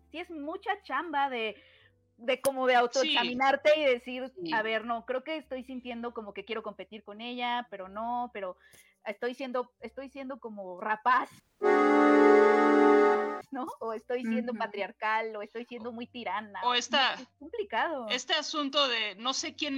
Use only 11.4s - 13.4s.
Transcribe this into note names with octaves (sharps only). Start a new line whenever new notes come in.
A3 C4 D4 F#4 G#4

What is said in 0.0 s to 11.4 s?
sí es mucha chamba de, de como de autoexaminarte y decir, a ver, no, creo que estoy sintiendo como que quiero competir con ella, pero no, pero estoy siendo, estoy siendo como rapaz,